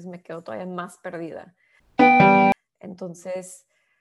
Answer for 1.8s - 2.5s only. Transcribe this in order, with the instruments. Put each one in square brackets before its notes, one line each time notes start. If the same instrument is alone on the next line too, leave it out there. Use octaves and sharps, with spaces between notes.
[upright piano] B3 [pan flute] G5
[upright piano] G3